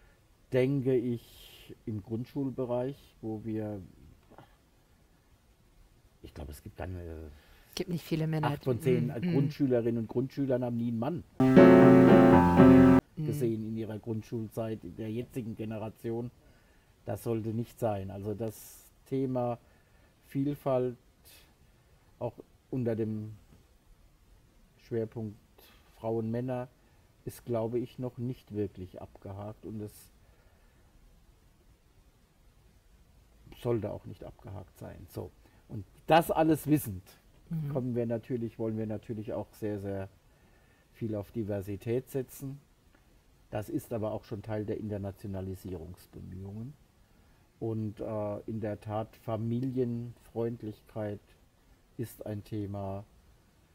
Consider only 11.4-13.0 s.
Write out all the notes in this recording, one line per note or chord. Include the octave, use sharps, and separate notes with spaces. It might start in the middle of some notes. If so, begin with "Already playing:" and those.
Already playing: C3
F#3 A3 C4 F4
C3
F#3 A3 C4 F4
F2
C3 F#3 C4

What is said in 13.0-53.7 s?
mhm. gesehen in ihrer Grundschulzeit in der jetzigen Generation. Das sollte nicht sein. Also das Thema Vielfalt auch unter dem Schwerpunkt Frauen, Männer, ist, glaube ich, noch nicht wirklich abgehakt und es sollte auch nicht abgehakt sein. So. Und das alles wissend, mhm. kommen wir natürlich, wollen wir natürlich auch sehr, sehr viel auf Diversität setzen. Das ist aber auch schon Teil der Internationalisierungsbemühungen. Und äh, in der Tat Familienfreundlichkeit ist ein Thema,